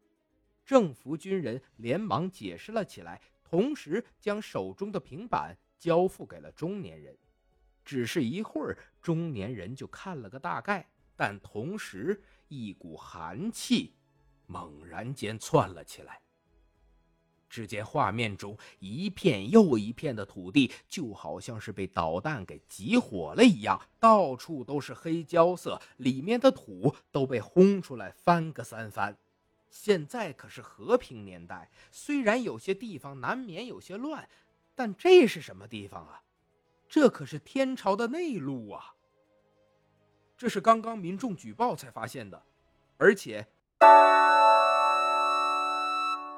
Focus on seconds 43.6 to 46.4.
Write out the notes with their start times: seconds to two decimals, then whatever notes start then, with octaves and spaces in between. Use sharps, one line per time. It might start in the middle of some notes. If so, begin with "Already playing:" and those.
43.81 D4 F#4 C#5 E5 A5 E6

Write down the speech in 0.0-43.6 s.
政府军人连忙解释了起来，同时将手中的平板交付给了中年人。只是一会儿，中年人就看了个大概，但同时一股寒气猛然间窜了起来。只见画面中一片又一片的土地，就好像是被导弹给集火了一样，到处都是黑焦色，里面的土都被轰出来翻个三番。现在可是和平年代，虽然有些地方难免有些乱，但这是什么地方啊？这可是天朝的内陆啊！这是刚刚民众举报才发现的，而且